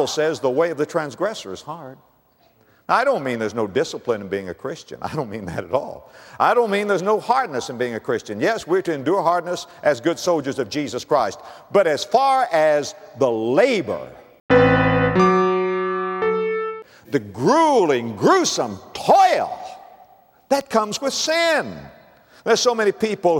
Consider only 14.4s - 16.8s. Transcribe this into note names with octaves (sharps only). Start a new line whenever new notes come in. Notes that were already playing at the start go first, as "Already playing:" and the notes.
A1 C4 B4 A6
F#3 D6
A4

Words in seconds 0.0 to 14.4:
says the way of the transgressor is hard. Now, I don't mean there's no discipline in being a Christian. I don't mean that at all. I don't mean there's no hardness in being a Christian. Yes, we're to endure hardness as good soldiers of Jesus Christ. But as far as the labor,